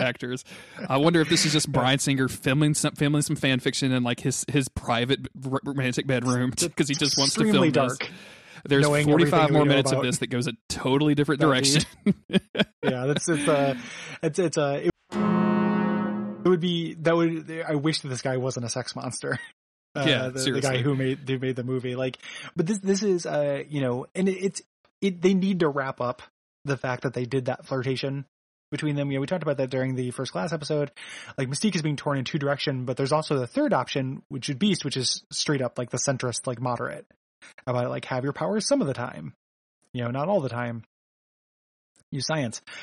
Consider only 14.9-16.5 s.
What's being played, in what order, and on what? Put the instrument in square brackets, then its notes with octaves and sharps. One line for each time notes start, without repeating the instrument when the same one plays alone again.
[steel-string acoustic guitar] F2 G#2 [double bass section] B2 F3 [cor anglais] F#3 [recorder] G#3